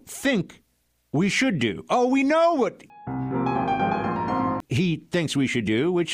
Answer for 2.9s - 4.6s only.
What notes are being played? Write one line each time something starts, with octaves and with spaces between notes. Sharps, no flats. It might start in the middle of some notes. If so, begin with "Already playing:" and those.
Already playing: G#5
C2
C3 F3 A#3
G#5
G#1 G5
G5
G2 F3 G#3 G5
G#5
A#1 C6
A#5
G#2 F3 C4 C6
C6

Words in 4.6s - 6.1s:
he thinks we should do, which